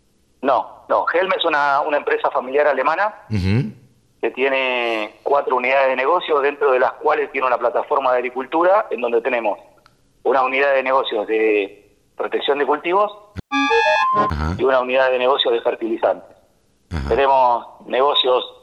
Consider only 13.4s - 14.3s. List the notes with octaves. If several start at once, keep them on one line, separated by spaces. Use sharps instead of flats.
C#4 G#5 D6
A#4 G#5 A5
D#5
C6
A2 D3 G#3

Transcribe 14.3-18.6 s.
y una unidad de negocios de fertilizantes. Tenemos negocios